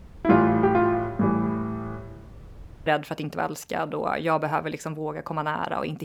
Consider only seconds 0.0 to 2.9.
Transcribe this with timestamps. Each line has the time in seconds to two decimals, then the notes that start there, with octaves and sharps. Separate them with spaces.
0.25 E4
0.29 A2 E3 G3 F4
0.63 G4
0.75 F4
1.19 A2 E3 G3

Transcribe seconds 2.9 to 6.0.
rädd för att inte vara älskad och jag behöver liksom våga komma nära och inte